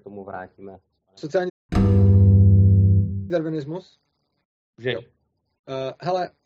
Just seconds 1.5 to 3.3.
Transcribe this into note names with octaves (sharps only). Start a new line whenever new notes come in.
E2 G2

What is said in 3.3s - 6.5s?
darwinismus? Že? Uh, hele,